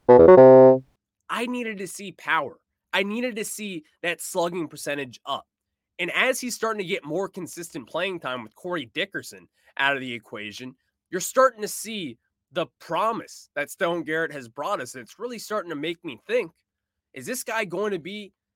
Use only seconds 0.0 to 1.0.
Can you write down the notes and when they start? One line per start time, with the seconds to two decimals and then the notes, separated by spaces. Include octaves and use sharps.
0.09 B2
0.18 E2
0.28 F#3
0.37 C3